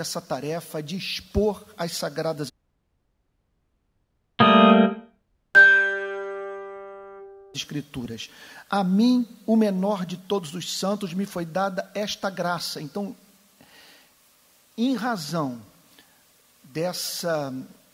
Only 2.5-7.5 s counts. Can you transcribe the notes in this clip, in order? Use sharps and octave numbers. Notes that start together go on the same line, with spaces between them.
G3 A3 A#3 D#6
G3 G6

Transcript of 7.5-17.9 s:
Escrituras. A mim, o menor de todos os santos, me foi dada esta graça. Então, em razão dessa